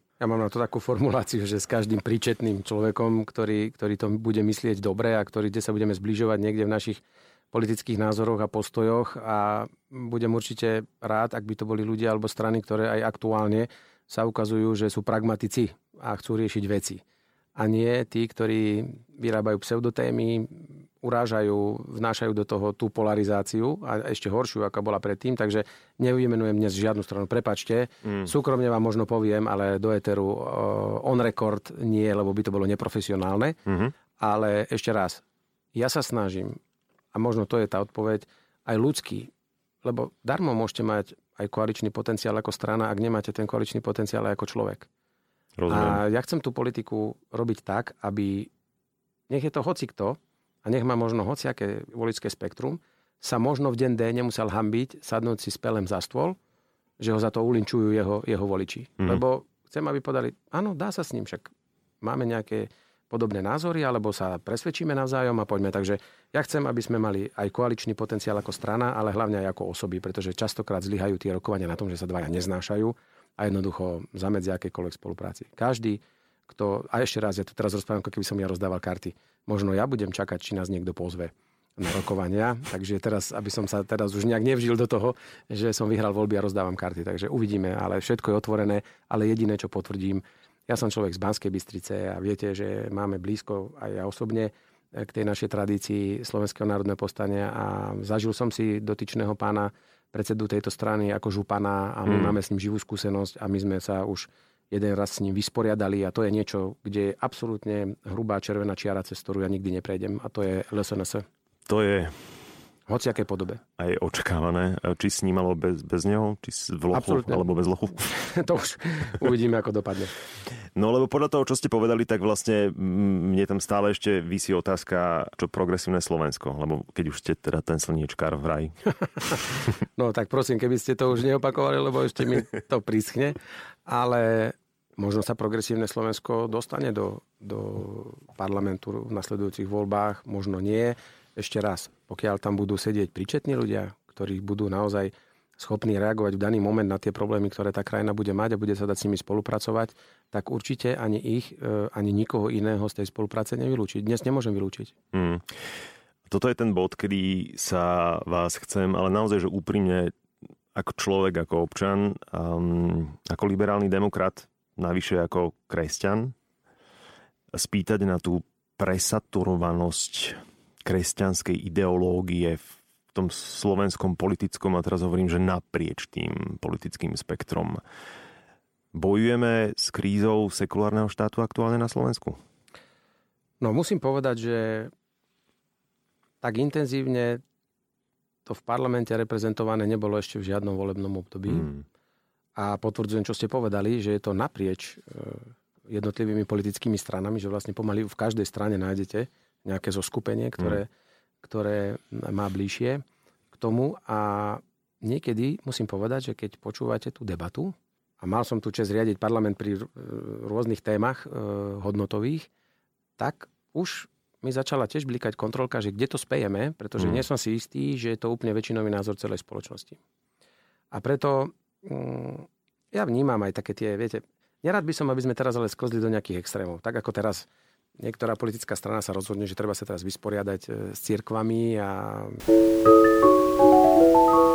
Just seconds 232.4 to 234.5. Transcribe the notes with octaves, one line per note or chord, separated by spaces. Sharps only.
E4 A4 C#5
E4 A4 C#5 D#6
A6
D#4 F#4 C#5 C#6
D#4 F#4 C#5 G#5
F#5
E5
E4 B4 E5
A5
D#6
E4 B4 C#6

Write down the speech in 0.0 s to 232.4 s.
Ja mám na to takú formuláciu, že s každým príčetným človekom, ktorý, ktorý to bude myslieť dobre a ktorý, kde sa budeme zbližovať niekde v našich politických názoroch a postojoch a budem určite rád, ak by to boli ľudia alebo strany, ktoré aj aktuálne sa ukazujú, že sú pragmatici a chcú riešiť veci. A nie tí, ktorí vyrábajú pseudotémy, urážajú, vnášajú do toho tú polarizáciu a ešte horšiu, ako bola predtým, takže nevymenujem dnes žiadnu stranu. Prepačte, mm. súkromne vám možno poviem, ale do Eteru on record nie, lebo by to bolo neprofesionálne. Mm-hmm. Ale ešte raz, ja sa snažím a možno to je tá odpoveď, aj ľudský. Lebo darmo môžete mať aj koaličný potenciál ako strana, ak nemáte ten koaličný potenciál aj ako človek. Rozumiem. A ja chcem tú politiku robiť tak, aby nech je to hocikto a nech má možno hociaké voličské spektrum, sa možno v deň D nemusel hambiť sadnúť si s pelem za stôl, že ho za to ulinčujú jeho, jeho voliči. Mm. Lebo chcem, aby podali, áno, dá sa s ním, však máme nejaké podobné názory, alebo sa presvedčíme navzájom a poďme. Takže ja chcem, aby sme mali aj koaličný potenciál ako strana, ale hlavne aj ako osoby, pretože častokrát zlyhajú tie rokovania na tom, že sa dvaja neznášajú a jednoducho zamedzia akékoľvek spolupráci. Každý, kto, a ešte raz, ja to teraz rozprávam, ako keby som ja rozdával karty. Možno ja budem čakať, či nás niekto pozve na rokovania, takže teraz, aby som sa teraz už nejak nevžil do toho, že som vyhral voľby a rozdávam karty, takže uvidíme, ale všetko je otvorené, ale jediné, čo potvrdím, ja som človek z Banskej Bystrice a viete, že máme blízko aj ja osobne k tej našej tradícii Slovenského národného postania a zažil som si dotyčného pána predsedu tejto strany ako župana a my mm. máme s ním živú skúsenosť a my sme sa už jeden raz s ním vysporiadali a to je niečo, kde je absolútne hrubá červená čiara, cez ktorú ja nikdy neprejdem a to je LSNS. To je hociakej podobe. A je očakávané, či snímalo bez, bez neho, či v lochu, Absolutne. alebo bez lochu? to už uvidíme, ako dopadne. No lebo podľa toho, čo ste povedali, tak vlastne mne tam stále ešte vysí otázka, čo progresívne Slovensko, lebo keď už ste teda ten slniečkár v raj. no tak prosím, keby ste to už neopakovali, lebo ešte mi to prischne, ale možno sa progresívne Slovensko dostane do, do parlamentu v nasledujúcich voľbách, možno nie ešte raz, pokiaľ tam budú sedieť príčetní ľudia, ktorí budú naozaj schopní reagovať v daný moment na tie problémy, ktoré tá krajina bude mať a bude sa dať s nimi spolupracovať, tak určite ani ich, e, ani nikoho iného z tej spolupráce nevylúčiť. Dnes nemôžem vylúčiť. Hmm. Toto je ten bod, kedy sa vás chcem, ale naozaj, že úprimne ako človek, ako občan, um, ako liberálny demokrat, navyše ako kresťan, spýtať na tú presaturovanosť kresťanskej ideológie v tom slovenskom politickom, a teraz hovorím, že naprieč tým politickým spektrom. Bojujeme s krízou sekulárneho štátu aktuálne na Slovensku? No musím povedať, že tak intenzívne to v parlamente reprezentované nebolo ešte v žiadnom volebnom období. Hmm. A potvrdzujem, čo ste povedali, že je to naprieč e, jednotlivými politickými stranami, že vlastne pomaly v každej strane nájdete nejaké zoskupenie, ktoré, mm. ktoré má bližšie k tomu. A niekedy musím povedať, že keď počúvate tú debatu, a mal som tu čas riadiť parlament pri rôznych témach e, hodnotových, tak už mi začala tiež blikať kontrolka, že kde to spejeme, pretože mm. nie som si istý, že je to úplne väčšinový názor celej spoločnosti. A preto mm, ja vnímam aj také tie, viete, nerad by som, aby sme teraz ale sklzli do nejakých extrémov. Tak ako teraz niektorá politická strana sa rozhodne, že treba sa teraz vysporiadať e, s cirkvami a